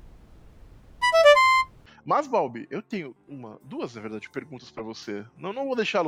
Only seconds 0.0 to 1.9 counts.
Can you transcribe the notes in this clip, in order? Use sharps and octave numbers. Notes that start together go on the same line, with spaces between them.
B5
E5
D5
C6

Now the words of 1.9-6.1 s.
Mas, Balbi, eu tenho uma, duas, na verdade, perguntas para você. Não, não vou deixá-lo